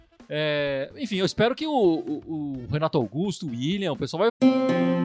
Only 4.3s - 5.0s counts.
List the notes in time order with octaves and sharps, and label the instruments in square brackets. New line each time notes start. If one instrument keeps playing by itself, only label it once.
[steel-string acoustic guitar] C4
F3